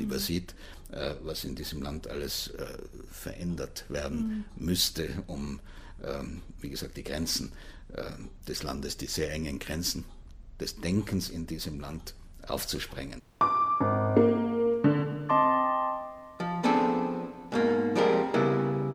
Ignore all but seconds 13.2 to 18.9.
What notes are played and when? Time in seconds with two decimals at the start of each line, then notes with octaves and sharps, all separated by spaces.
13.41 D6
13.80 G#1
14.16 A#3
14.84 D3
15.29 C4 D#5 A5 C6 D6 A6
16.40 F3
16.63 F3 B3 C4 D4 G#4 A4
17.52 G#2 B2 A#3
17.95 F3 G3 G#3 C4 G#4 A#4
18.34 C#3 G3 B3 E4 G#4 A#4